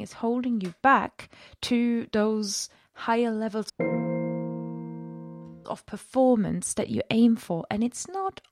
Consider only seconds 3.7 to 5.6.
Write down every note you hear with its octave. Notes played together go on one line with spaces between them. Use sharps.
E3 A#3 C5 C7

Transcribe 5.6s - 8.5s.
of performance that you aim for. And it's not